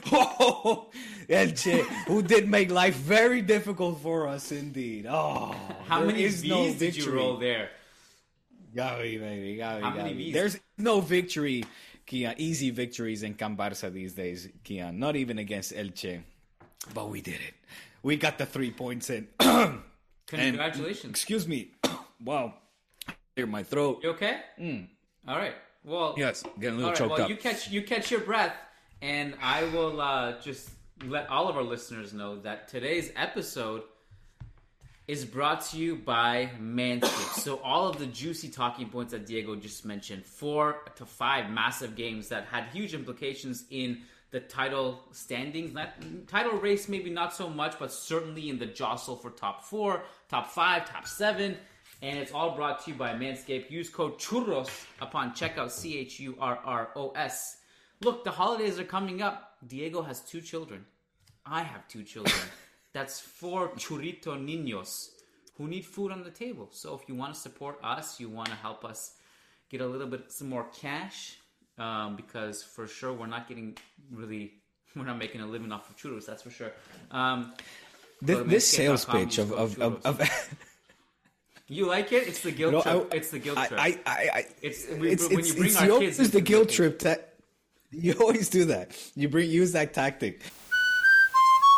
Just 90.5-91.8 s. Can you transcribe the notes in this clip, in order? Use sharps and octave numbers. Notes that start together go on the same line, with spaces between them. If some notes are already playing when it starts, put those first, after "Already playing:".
F#6
G6
C6
C#6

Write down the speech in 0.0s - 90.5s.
Oh, Elche, who did make life very difficult for us indeed. Oh, How many is V's no did you roll there? Gavi, baby, Gavi, How many. Vs? There's no victory, Kiyan. Easy victories in Can Barça these days, Kiyan. Not even against Elche. But we did it. We got the three points in. And- Congratulations. excuse me. wow. Clear my throat. You okay? All right. Well, Yes, getting a little all right. choked Well, up. you catch you catch your breath, and I will uh, just let all of our listeners know that today's episode is brought to you by Manscaped. so all of the juicy talking points that Diego just mentioned, four to five massive games that had huge implications in the title standings. Not title race, maybe not so much, but certainly in the jostle for top four, top five, top seven. And it's all brought to you by Manscaped. Use code CHURROS upon checkout. C H U R R O S. Look, the holidays are coming up. Diego has two children. I have two children. That's four churrito niños who need food on the table. So if you want to support us, you want to help us get a little bit some more cash, um, because for sure we're not getting really we're not making a living off of churros. That's for sure. Um, This, this sales pitch of, of, of, of you like it? It's the guilt No, trip. I- it's the guilt I, trip. I, I, I, It's- we- it's, when you bring it's our you kids the the guilt trip. Ta- you always do that. You bring use that tactic.